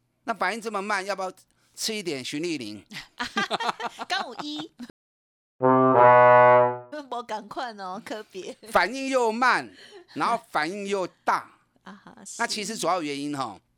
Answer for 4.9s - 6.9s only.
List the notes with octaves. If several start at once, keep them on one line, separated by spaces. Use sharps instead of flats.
C3
B2